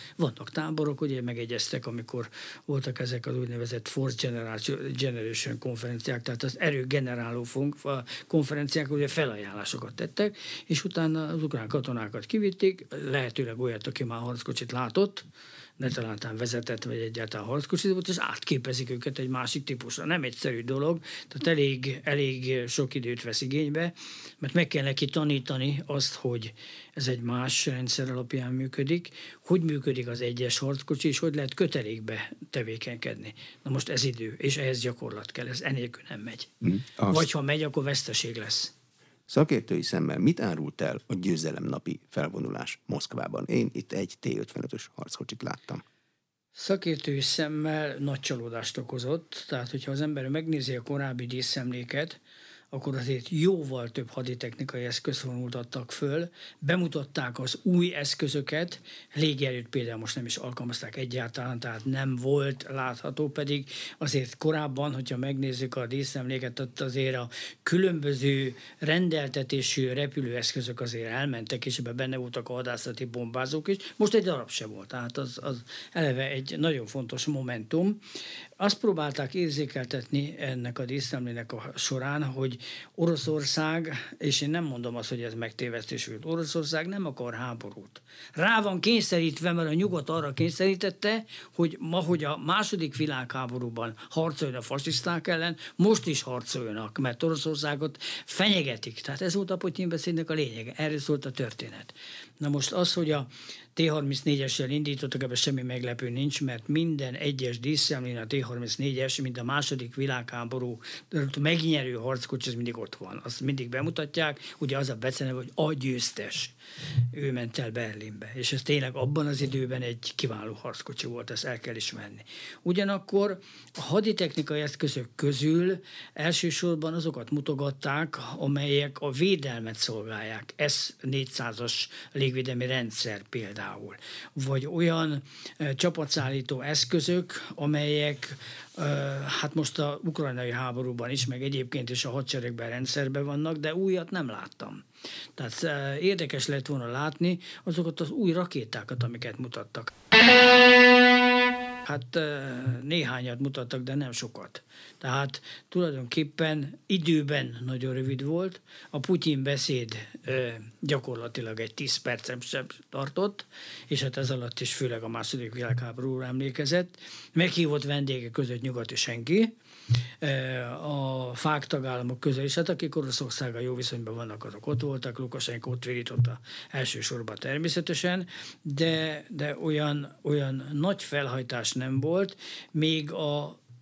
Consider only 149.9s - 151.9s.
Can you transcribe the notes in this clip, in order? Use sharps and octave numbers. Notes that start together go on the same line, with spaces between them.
A3
A#3
B3